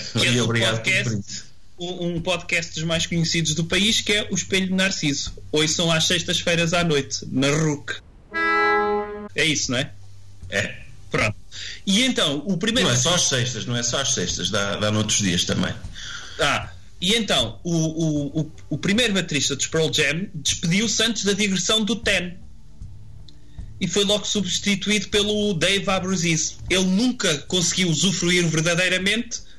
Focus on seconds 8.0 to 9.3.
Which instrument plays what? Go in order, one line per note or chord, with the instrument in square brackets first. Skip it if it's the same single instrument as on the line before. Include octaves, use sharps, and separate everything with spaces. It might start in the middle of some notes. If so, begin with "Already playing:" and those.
[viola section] G#3 [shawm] E4